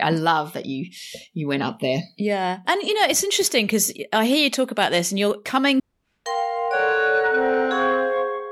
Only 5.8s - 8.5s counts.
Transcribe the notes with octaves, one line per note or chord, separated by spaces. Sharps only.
A#4 F5 G5 C6
A4 A#4 C#5 D5 F#5 F#6
C4
G#4 C5 F5 F#5 C#6